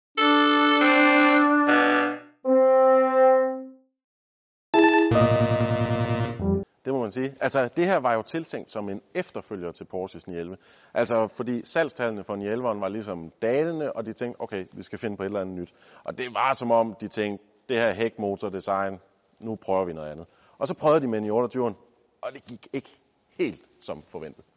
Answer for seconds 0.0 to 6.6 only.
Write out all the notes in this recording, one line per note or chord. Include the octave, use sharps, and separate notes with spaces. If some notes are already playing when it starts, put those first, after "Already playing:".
D4 A4
C4
B2
C4
E4 G#4 A5
A#2 A#3 D#5
F2 G3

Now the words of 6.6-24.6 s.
Det må man sige. Altså, det her var jo tiltænkt som en efterfølger til Porsches 911. Altså, fordi salgstallene for 911'eren var ligesom dalende, og de tænkte, okay, vi skal finde på et eller andet nyt. Og det var som om, de tænkte, det her hækmotordesign, nu prøver vi noget andet. Og så prøvede de med 928'eren, og det gik ikke helt som forventet.